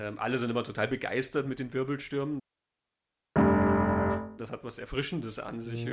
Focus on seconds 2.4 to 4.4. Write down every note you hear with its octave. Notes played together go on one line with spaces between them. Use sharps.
F1 G2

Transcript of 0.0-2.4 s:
Ähm, alle sind immer total begeistert mit den Wirbelstürmen.